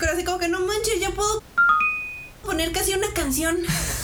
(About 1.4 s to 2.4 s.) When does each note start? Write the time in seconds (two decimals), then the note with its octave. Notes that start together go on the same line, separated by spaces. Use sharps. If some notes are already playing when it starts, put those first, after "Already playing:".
1.58 F6
1.69 D#6
1.80 D#7